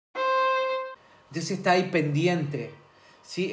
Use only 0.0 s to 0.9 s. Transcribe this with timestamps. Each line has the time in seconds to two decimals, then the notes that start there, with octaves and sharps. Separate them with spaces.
0.16 C5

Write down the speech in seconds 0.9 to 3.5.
Dios está ahí pendiente ¿sí?